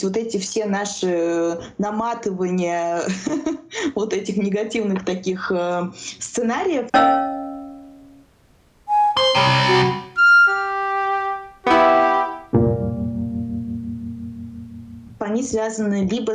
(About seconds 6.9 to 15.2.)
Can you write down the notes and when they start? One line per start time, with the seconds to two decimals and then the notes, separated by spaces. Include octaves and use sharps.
6.94 C#4 C#5 D#5 F5 E6
8.88 G#5
9.17 C5 C6
9.35 C3 G3 C#5
9.68 F#4
10.17 F6
10.48 G4
11.66 B3 E4 G4
12.53 C2 F2 A#2 G3 A#3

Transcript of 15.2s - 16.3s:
они связаны либо